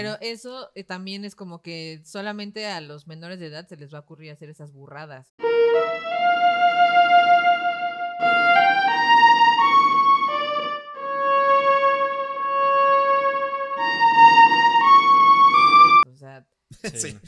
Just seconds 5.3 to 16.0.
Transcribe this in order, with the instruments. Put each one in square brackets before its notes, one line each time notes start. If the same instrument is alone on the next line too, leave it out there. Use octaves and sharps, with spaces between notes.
[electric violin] A#4
E5
F5
F5
G5
A#5
C#6
C#6
D5
C#5
C#5
A#5
A#5
A#5
C#6
C#6
D6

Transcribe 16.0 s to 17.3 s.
O sea, Sí.